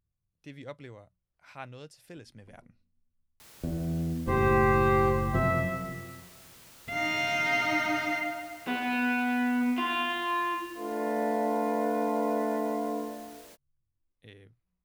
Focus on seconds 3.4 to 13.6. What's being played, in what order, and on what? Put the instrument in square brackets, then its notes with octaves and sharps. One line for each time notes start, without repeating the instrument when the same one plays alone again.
[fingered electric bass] E2
[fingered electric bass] F#1 A2 [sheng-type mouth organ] G4 C5
[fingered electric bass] F#2 C3 F3 [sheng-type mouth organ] E5
[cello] D#4 F5
[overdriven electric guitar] B3
F4
[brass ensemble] A3 D4 F4 B4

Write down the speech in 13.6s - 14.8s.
Øh,